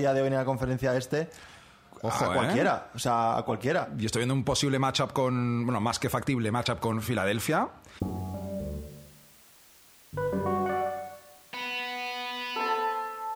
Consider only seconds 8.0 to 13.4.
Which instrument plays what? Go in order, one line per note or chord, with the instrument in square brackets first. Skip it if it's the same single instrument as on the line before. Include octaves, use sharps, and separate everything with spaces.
[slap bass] F#2
G3
D2
[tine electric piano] G1 B4
F#2 G3
F#4
D5 F#5
[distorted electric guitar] B3
[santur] A4 C5 A5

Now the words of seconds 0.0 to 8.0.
día de hoy en la conferencia este, Ojo, a ¿eh? cualquiera. O sea, a cualquiera. Yo estoy viendo un posible matchup con, bueno, más que factible matchup con Filadelfia.